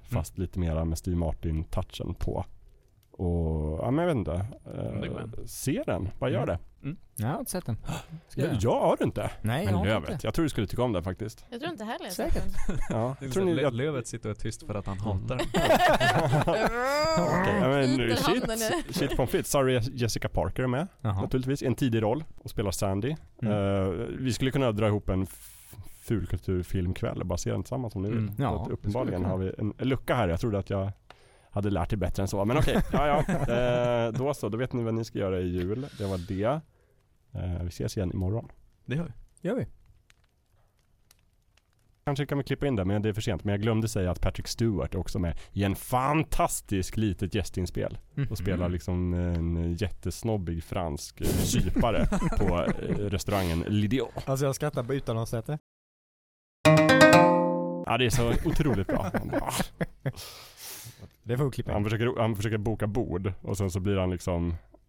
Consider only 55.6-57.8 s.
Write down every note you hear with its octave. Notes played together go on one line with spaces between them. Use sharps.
D#3
D#3
C4
D#4
F3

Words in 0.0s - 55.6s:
Fast lite mera med Steve Martin-touchen på. Och ja men jag vet inte. Uh, hem. se den, vad gör Mm. det? Jag har inte sett den. Ska Jag, jag? jag har du inte. Nej, jag Men har Lövet, inte. jag tror du skulle tycka om den faktiskt. Jag tror inte heller jag Säkert. Ja, jag tror ni, att jag, Lövet sitter och är tyst för att han hatar den. Ja, men shit, shit pommes frites. Sarah Jessica Parker är med Jaha. naturligtvis. En tidig roll och spelar Sandy. Mm. Eh, vi skulle kunna dra ihop en fulkulturfilmkväll och bara se den tillsammans om ni vill. Mm. Ja, uppenbarligen har vi en lucka här. Jag trodde att jag hade lärt er bättre än så. Men okej, ja, ja. Eh, då så. Då vet ni vad ni ska göra i jul. Det var det. Eh, vi ses igen imorgon. Det gör vi. Gör vi. Kanske kan vi klippa in det, men det är för sent. Men jag glömde säga att Patrick Stewart är också med i en fantastisk litet gästinspel. Och spelar Mm. liksom en jättesnobbig fransk eh, kypare på eh, restaurangen Lidio. Alltså jag skrattar bara utan att ha sett det.